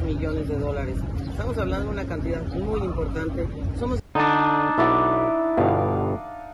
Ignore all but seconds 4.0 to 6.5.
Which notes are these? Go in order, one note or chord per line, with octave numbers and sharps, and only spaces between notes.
D3 D4 D#4 A5
B1 E4 D5 F#5
G1 G2 B2 F5 F#5